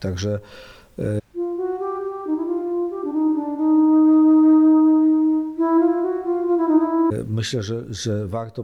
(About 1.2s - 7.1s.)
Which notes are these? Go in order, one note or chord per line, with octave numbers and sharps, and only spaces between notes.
F4
F#4
G4
G4
D#4
E4
F4
G4
D4
D#4
D4
D#4
E4
F4
F#4
F4
F4
E4
D#4
E4